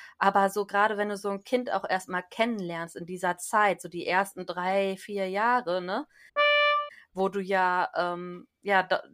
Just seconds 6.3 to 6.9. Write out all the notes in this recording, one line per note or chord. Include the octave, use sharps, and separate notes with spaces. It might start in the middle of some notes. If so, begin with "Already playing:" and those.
D5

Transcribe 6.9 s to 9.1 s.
wo du ja, ähm, ja, do,